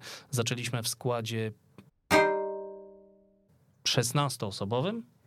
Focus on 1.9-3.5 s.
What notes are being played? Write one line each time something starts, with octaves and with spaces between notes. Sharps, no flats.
G3 D#4 C5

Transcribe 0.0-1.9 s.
Zaczęliśmy w składzie